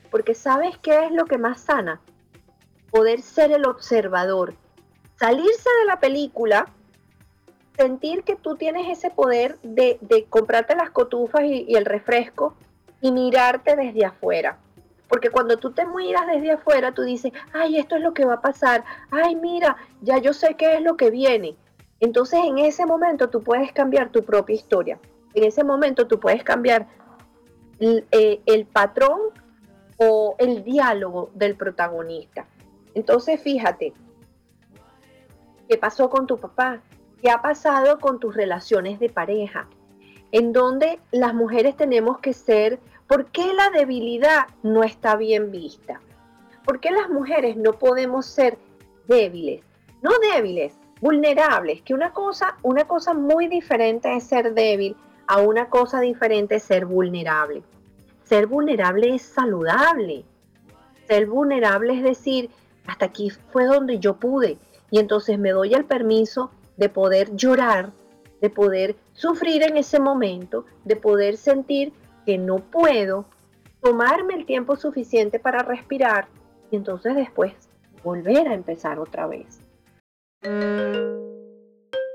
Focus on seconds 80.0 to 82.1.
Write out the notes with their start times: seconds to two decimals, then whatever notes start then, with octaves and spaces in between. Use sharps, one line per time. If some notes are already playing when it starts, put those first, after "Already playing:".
80.45 G#3 D5
80.61 D5
80.78 C5
80.94 A#4
81.93 C5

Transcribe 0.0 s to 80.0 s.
Porque ¿sabes qué es lo que más sana? Poder ser el observador. Salirse de la película, sentir que tú tienes ese poder de, comprarte las cotufas y, el refresco y mirarte desde afuera. Porque cuando tú te miras desde afuera, tú dices, ay, esto es lo que va a pasar, ay, mira, ya yo sé qué es lo que viene. Entonces en ese momento tú puedes cambiar tu propia historia en ese momento tú puedes cambiar eh, el, patrón o el diálogo del protagonista. Entonces, fíjate, ¿qué pasó con tu papá? ¿Qué ha pasado con tus relaciones de pareja? En donde las mujeres tenemos que ser, ¿por qué la debilidad no está bien vista? ¿Por qué las mujeres no podemos ser débiles? No débiles, vulnerables, que una cosa, una cosa muy diferente es ser débil a una cosa diferente ser vulnerable. Ser vulnerable es saludable. Ser vulnerable es decir, hasta aquí fue donde yo pude y entonces me doy el permiso de poder llorar, de poder sufrir en ese momento, de poder sentir que no puedo, tomarme el tiempo suficiente para respirar y entonces después volver a empezar otra vez.